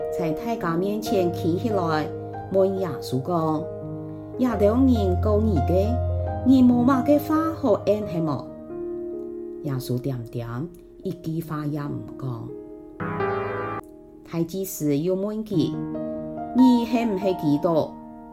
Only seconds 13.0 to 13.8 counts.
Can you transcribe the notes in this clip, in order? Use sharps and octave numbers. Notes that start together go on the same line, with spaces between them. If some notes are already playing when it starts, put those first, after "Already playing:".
Already playing: A1 G2 E3 G#4
A1 G4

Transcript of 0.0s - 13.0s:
在大家面前企起来问耶稣讲。也两人告你的，你无嘛个话好应系么？耶稣点点，一句话也唔讲。